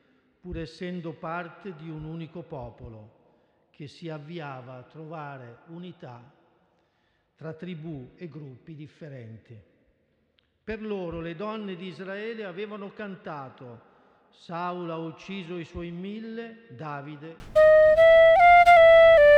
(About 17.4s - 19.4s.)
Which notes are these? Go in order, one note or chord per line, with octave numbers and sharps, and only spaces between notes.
D#5
E5
G5
F5
F5
E5
D5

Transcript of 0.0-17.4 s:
pur essendo parte di un unico popolo che si avviava a trovare unità tra tribù e gruppi differenti. Per loro le donne di Israele avevano cantato Saul ha ucciso i suoi mille, Davide